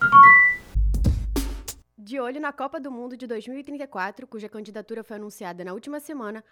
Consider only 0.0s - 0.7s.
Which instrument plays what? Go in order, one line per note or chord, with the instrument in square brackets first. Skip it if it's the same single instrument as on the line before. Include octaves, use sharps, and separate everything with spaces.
[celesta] F6
C#6
B6